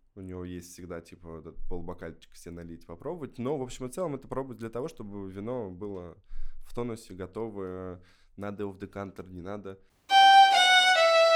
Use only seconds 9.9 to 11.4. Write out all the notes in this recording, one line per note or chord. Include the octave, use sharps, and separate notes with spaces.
G5
F#5
E5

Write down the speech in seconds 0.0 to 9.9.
У него есть всегда, типа, этот полбокальчика себе налить, попробовать. Но, в общем и целом, это пробовать для того, чтобы вино было в тонусе, готовое. Надо его в декантер, не надо.